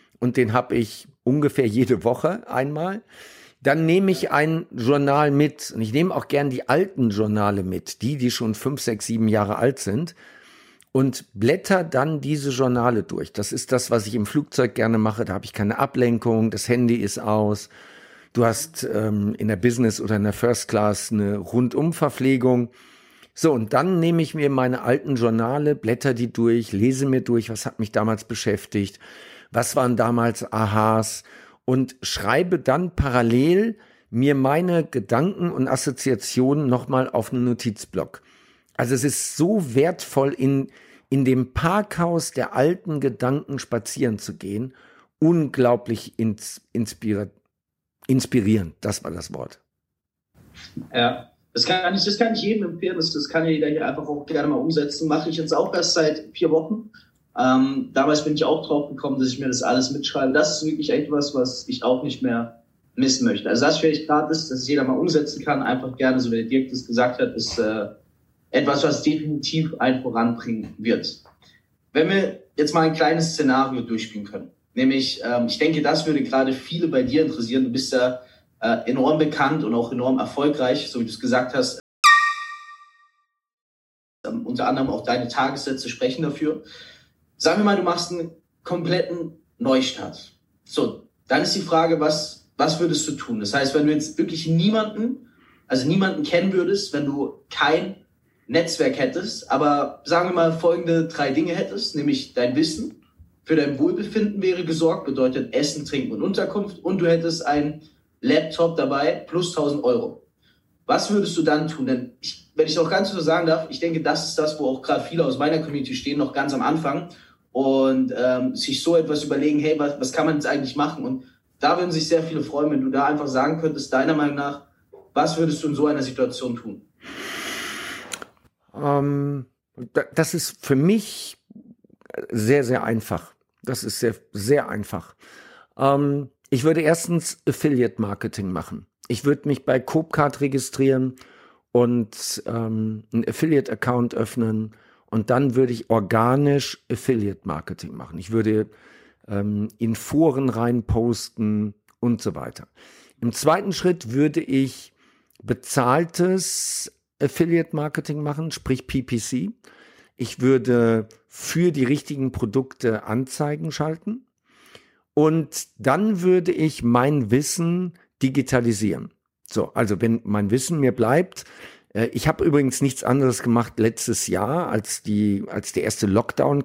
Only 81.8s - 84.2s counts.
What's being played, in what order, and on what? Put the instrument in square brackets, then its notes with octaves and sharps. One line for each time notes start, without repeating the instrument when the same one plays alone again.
[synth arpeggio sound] D6 A#6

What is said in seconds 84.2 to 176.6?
Ähm, unter anderem auch deine Tagessätze sprechen dafür. Sagen wir mal, du machst einen kompletten Neustart. So, dann ist die Frage, was, was würdest du tun? Das heißt, wenn du jetzt wirklich niemanden, also niemanden kennen würdest, wenn du kein Netzwerk hättest, aber sagen wir mal folgende drei Dinge hättest, nämlich dein Wissen, für dein Wohlbefinden wäre gesorgt, bedeutet Essen, Trinken und Unterkunft und du hättest ein Laptop dabei plus 1000 Euro. Was würdest du dann tun? Denn ich, wenn ich noch ganz so sagen darf, ich denke, das ist das, wo auch gerade viele aus meiner Community stehen, noch ganz am Anfang und ähm, sich so etwas überlegen, hey, was, was kann man jetzt eigentlich machen? Und da würden sich sehr viele freuen, wenn du da einfach sagen könntest, deiner Meinung nach, was würdest du in so einer Situation tun? Ähm, das ist für mich sehr, sehr einfach. Das ist sehr, sehr einfach. Ähm, ich würde erstens Affiliate Marketing machen. Ich würde mich bei Copecard registrieren und ähm, einen Affiliate Account öffnen und dann würde ich organisch Affiliate Marketing machen. Ich würde ähm, in Foren rein posten und so weiter. Im zweiten Schritt würde ich bezahltes Affiliate Marketing machen, sprich PPC. Ich würde für die richtigen Produkte Anzeigen schalten. Und dann würde ich mein Wissen digitalisieren. So, also wenn mein Wissen mir bleibt, äh, ich habe übrigens nichts anderes gemacht letztes Jahr, als die, als der erste Lockdown